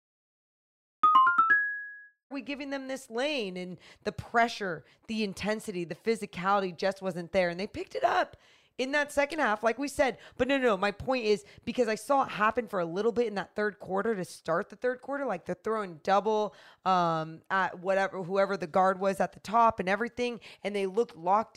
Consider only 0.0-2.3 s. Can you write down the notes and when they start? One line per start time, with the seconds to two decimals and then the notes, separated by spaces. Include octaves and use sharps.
1.03 D#6
1.15 C6
1.27 F6
1.38 E6
1.50 G#6